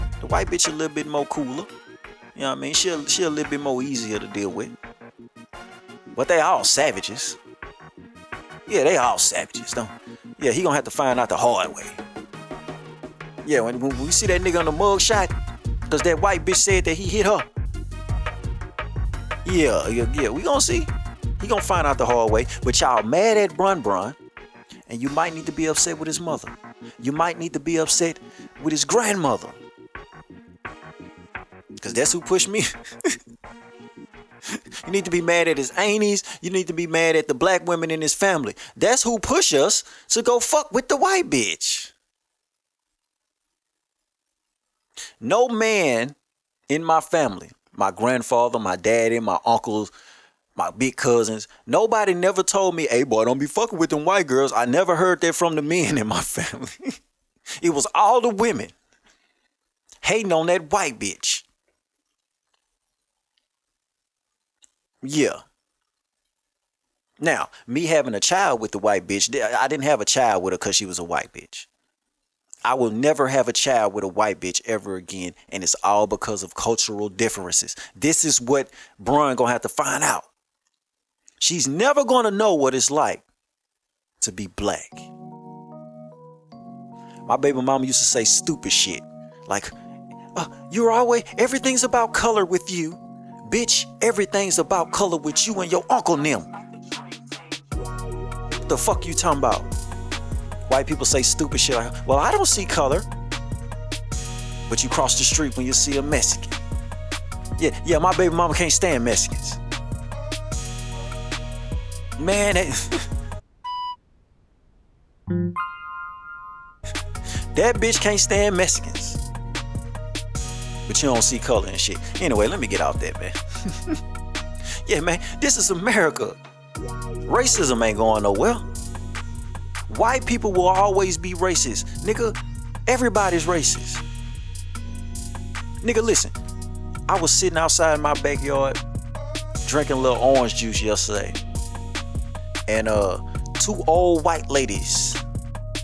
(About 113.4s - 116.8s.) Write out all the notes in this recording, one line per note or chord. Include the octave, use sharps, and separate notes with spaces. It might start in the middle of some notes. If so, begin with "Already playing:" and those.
B5
G2 F3
C6 D#6 F6